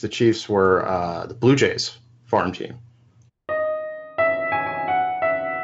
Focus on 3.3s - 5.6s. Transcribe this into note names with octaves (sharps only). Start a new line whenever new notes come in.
D#5
E5
G#5
G#5
F#5
E5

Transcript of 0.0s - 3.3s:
the Chiefs were uh, the Blue Jays farm team,